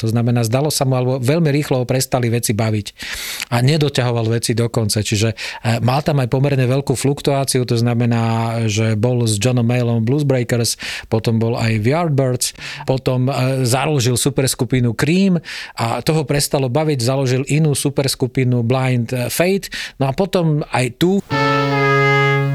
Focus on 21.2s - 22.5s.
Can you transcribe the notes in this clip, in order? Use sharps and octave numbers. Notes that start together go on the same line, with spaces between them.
C#3 C#4 A4
G#4